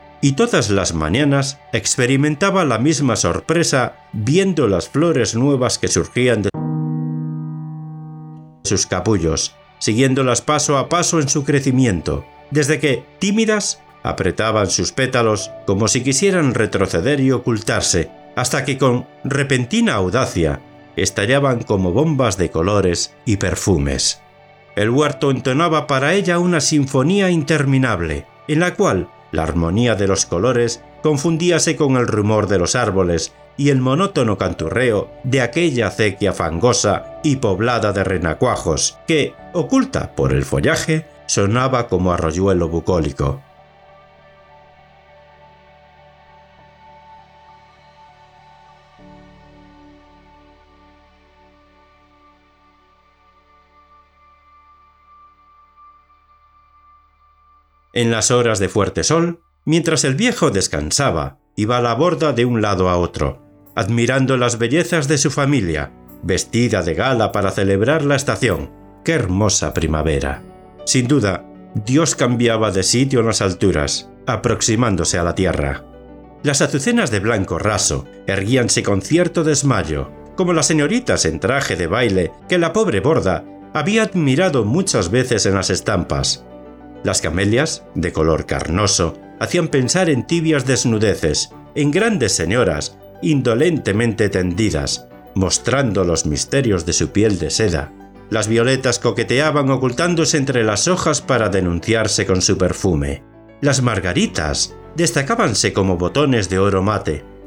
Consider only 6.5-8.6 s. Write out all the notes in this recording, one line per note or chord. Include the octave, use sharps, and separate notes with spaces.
D#3 B3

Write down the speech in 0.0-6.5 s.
y todas las mañanas experimentaba la misma sorpresa viendo las flores nuevas que surgían de